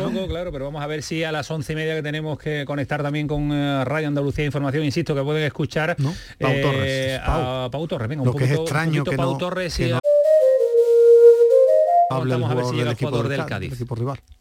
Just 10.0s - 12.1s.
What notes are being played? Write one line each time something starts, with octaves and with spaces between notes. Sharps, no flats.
D5
D#5
C5
A#4
A#4
C5
D#5
F5